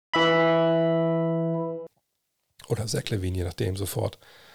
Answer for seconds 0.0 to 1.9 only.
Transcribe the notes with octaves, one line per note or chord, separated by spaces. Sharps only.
E3 E5 B5